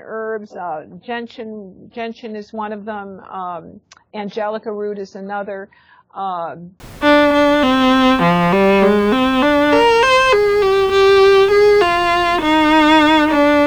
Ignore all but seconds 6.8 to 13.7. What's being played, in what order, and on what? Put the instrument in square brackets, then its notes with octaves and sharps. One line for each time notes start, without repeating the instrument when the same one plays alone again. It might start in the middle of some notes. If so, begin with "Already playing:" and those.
[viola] D4
D4
C4
F3
G3
G#3
C4
D4
A#4
C5
G#4
G4
G4
G#4
F4
D#4
D4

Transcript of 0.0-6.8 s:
herbs. Uh, gentian, gentian is one of them. Um, angelica root is another. Uh,